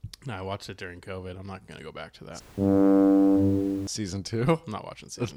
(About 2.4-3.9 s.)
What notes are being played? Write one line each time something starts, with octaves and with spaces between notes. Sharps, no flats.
G2
G2